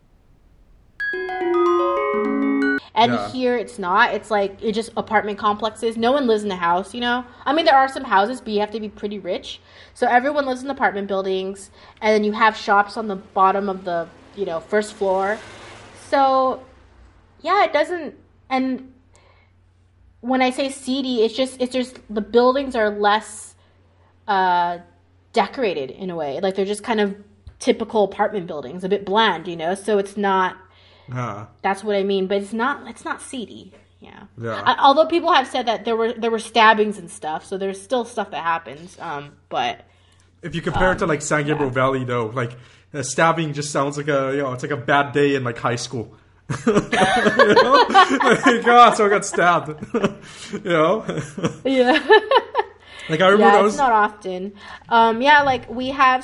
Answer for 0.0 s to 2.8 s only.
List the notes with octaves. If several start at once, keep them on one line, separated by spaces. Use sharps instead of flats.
G#6
F#4
F#5
F4
D#6
C6
C#5
G#4
A3
C#4
G#4
F#6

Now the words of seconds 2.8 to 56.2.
And Yeah. here it's not. It's like, it's just apartment complexes. No one lives in a house, you know? I mean, there are some houses, but you have to be pretty rich. So everyone lives in apartment buildings, and then you have shops on the bottom of the, you know, first floor. So, yeah, it doesn't. And when I say seedy, it's just it's just the buildings are less uh, decorated in a way. Like they're just kind of typical apartment buildings, a bit bland, you know. So it's not. Yeah. That's what I mean, but it's not. It's not seedy. Yeah. Yeah. I, although people have said that there were there were stabbings and stuff, so there's still stuff that happens. Um, but If you compare it to like San Gabriel yeah. Valley, though, like stabbing just sounds like a you know it's like a bad day in like high school. You know? like, oh, so I got stabbed. you know, yeah. like I remember yeah, it's was not often. Um, yeah, like we have.